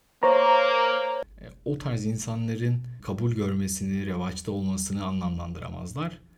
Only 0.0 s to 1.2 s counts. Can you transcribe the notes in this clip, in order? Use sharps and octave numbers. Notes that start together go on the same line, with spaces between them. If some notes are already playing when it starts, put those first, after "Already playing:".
A#3 C5 C#5 A#5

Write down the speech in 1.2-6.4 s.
e, o tarz insanların kabul görmesini, revaçta olmasını anlamlandıramazlar.